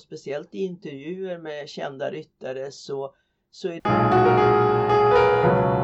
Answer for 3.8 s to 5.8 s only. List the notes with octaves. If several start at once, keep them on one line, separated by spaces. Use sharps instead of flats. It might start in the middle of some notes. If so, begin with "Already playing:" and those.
B1 A#2 G#3 G#4
F#4
A#4
G#4
G#4
B4
A#4
C#2 B2 F#3 B4